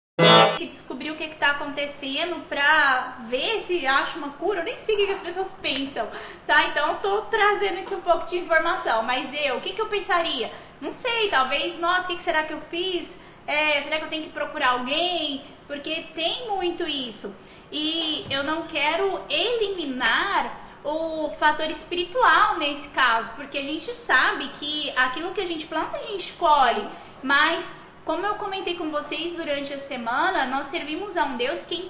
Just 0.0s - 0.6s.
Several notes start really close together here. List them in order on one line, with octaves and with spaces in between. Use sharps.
E3 G#3 A2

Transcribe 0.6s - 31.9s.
que descobrir o que está acontecendo pra ver se acha uma cura. Eu nem sei o que as pessoas pensam, tá? Então eu tô trazendo aqui um pouco de informação. Mas eu, o que, que eu pensaria? Não sei, talvez, nossa, o que, que será que eu fiz? É, será que eu tenho que procurar alguém? Porque tem muito isso. E eu não quero eliminar o fator espiritual nesse caso, porque a gente sabe que aquilo que a gente planta a gente colhe, mas como eu comentei com vocês durante a semana, nós servimos a um Deus que em